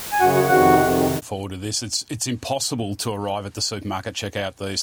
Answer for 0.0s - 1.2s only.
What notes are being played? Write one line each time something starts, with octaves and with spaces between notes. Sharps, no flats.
G#5
F#2 C#3 F#4 F#5
F#4 F#5
F2 C3 D#3 F#4 F#5
F2 C3 D#3
D#3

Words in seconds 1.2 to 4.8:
forward to this. It's it's impossible to arrive at the supermarket checkout these